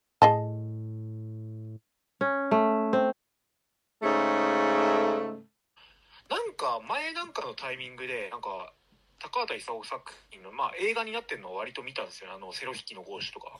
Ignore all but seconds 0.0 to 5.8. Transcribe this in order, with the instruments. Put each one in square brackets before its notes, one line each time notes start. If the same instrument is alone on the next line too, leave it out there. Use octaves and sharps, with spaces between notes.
[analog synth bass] A2 [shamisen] G#4 D#5 A5
[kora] C#4
A3
C4
[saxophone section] G#2 C#3 A3